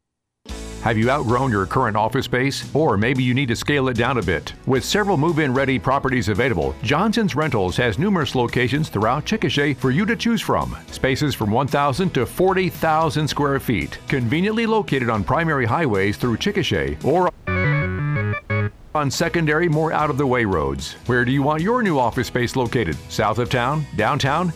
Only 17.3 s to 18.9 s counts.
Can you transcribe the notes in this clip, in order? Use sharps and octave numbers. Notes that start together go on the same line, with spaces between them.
F#2 D5
C#5
D3 B4
C#5
F#2
D3
G#2 C#5
D5
G#2 C#5